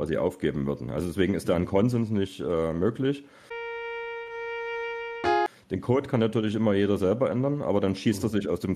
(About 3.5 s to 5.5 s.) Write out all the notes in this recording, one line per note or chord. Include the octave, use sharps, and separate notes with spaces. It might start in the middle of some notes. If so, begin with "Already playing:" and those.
Already playing: A#4
A#4
F4 G#4